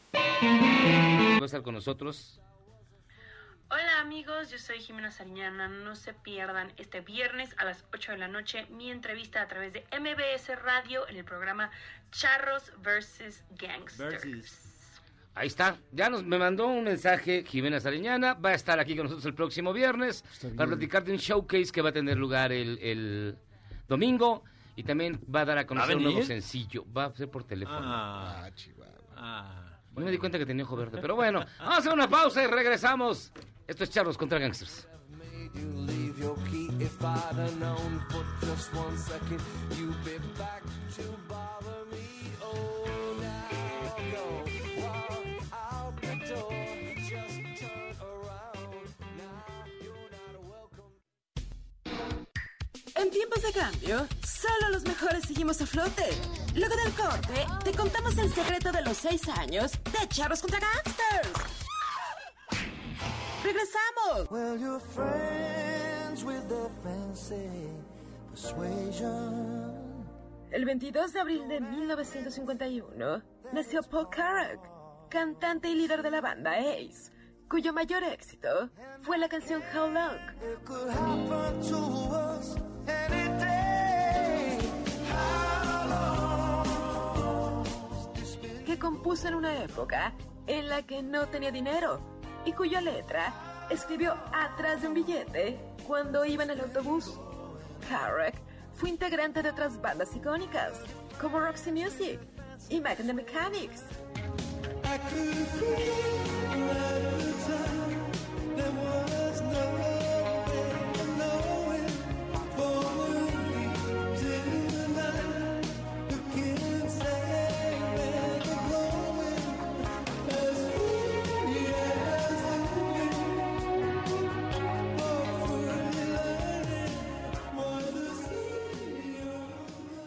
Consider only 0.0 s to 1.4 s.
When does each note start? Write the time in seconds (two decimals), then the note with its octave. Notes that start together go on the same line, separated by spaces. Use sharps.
0.15 D5 C6
0.42 A#3
0.61 C4 C#5
0.85 E3
1.19 A3